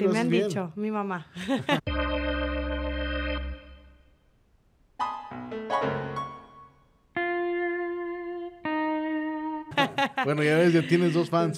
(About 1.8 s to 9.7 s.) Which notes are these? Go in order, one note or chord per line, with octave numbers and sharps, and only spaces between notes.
C2 D4 C5 D#5
G#5 A5 B5 C6 D#6
B1
A3
C#5 D#5 F#5 G#5 B5 C#6
C#2 F#2 A3 C4 A#4
C#6
F4
D#4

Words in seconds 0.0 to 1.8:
Sí, me han dicho, mi mamá.